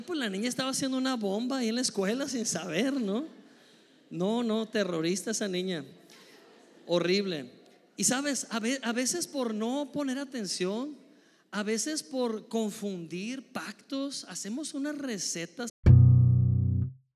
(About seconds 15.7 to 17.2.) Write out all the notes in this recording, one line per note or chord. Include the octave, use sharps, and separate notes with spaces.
F#2 B2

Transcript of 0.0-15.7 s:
pues la niña estaba haciendo una bomba ahí en la escuela sin saber, ¿no? No, no, terrorista esa niña. Horrible. Y sabes, a veces por no poner atención, a veces por confundir pactos, hacemos unas recetas